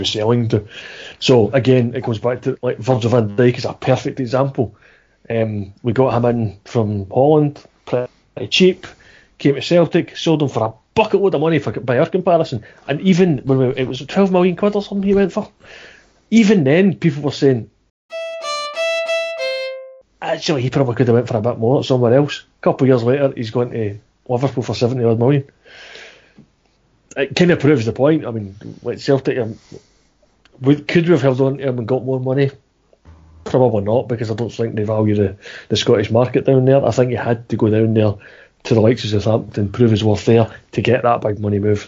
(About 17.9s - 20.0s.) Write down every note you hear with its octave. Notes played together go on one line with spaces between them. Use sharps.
E5
D5
E5
E5
C5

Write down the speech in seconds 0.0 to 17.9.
be selling to. So again, it goes back to like Virgil van Dijk is a perfect example. Um, we got him in from Holland, pretty cheap. Came to Celtic, sold him for a bucket load of money for by our comparison, and even when we, it was 12 million quid or something he went for. Even then, people were saying